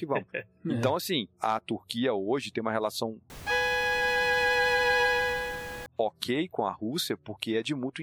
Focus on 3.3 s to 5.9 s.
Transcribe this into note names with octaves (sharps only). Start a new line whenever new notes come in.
B4 G#5